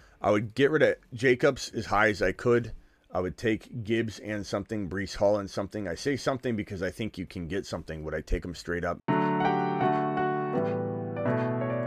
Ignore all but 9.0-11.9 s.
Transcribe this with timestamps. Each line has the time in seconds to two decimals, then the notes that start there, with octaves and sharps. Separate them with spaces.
9.08 D3 F#3 A3
9.40 F#5
9.44 G4 G5
9.81 D3 A3 F#4 F#5
10.17 F#4 F#5
10.53 A2 E3 G3 B3
11.16 D5
11.25 B2 A3 E4 E5
11.61 C#5
11.70 D5